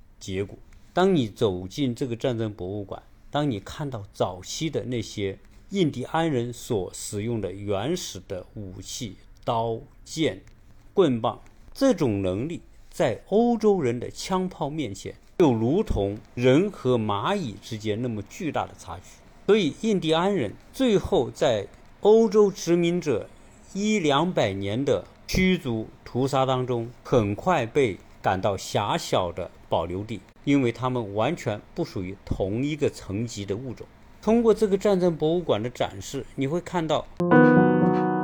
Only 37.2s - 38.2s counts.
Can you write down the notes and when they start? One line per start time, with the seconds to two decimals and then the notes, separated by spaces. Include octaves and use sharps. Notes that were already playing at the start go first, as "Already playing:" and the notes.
Already playing: F3
37.31 D#3 B3
37.56 F#3
37.82 F#3